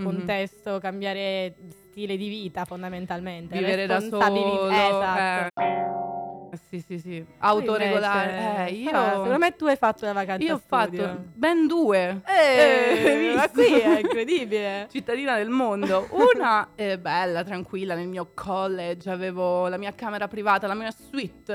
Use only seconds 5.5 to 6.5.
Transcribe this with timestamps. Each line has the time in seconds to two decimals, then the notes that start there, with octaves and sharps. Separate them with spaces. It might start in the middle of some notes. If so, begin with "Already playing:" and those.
5.57 C#2 F#3 G3 F5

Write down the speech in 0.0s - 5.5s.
contesto, cambiare stile di vita fondamentalmente. Vivere da solo, Esatto.